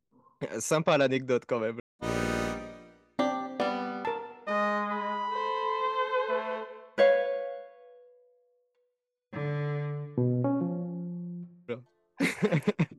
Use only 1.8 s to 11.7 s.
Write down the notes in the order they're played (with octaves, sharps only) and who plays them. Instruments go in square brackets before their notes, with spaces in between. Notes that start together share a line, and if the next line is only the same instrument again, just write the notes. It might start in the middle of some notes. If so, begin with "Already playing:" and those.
[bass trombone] A#1 [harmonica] G3 B3 D#4
[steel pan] C4 [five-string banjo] D4 G4 D5
[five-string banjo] G3 B3 [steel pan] D5
[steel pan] A#4 A5
[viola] G#3 [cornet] D#5
[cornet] B5
[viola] A4 C5
[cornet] A3
[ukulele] B4 C#5 F5
[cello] D3
[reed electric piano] B2
C#4
F3